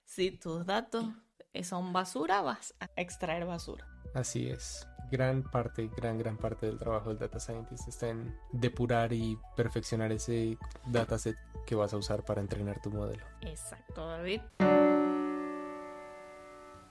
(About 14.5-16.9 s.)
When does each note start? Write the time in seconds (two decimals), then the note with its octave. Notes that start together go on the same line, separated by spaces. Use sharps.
14.60 F#3 D4